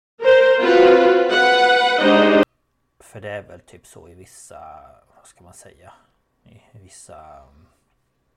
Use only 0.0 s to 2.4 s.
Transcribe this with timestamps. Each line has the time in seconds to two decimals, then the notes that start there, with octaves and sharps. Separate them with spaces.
0.22 A#4 C5
0.59 C4 F4 F#4 B4
1.30 B4 F#5
2.00 G#3 D4 D#4 G4 C5 D#5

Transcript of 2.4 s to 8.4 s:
För det är väl typ så i vissa, vad ska man säga? I vissa... mm,